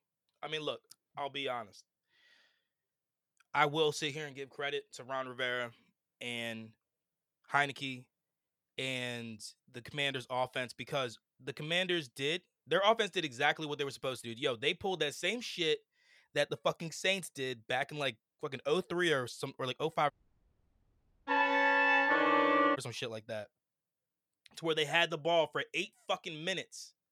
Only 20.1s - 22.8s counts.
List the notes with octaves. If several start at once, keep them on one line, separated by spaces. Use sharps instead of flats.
C#4 B4 A5
D#3 E3 C#4 D4